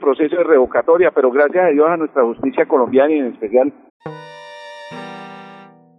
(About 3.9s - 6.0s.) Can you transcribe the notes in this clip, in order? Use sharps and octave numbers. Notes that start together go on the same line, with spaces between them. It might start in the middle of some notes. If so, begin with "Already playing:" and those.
D#3 B4 D5 A#5
E3 G3 B3 A#4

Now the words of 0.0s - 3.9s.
proceso de revocatoria, pero gracias a Dios a nuestra justicia colombiana y en especial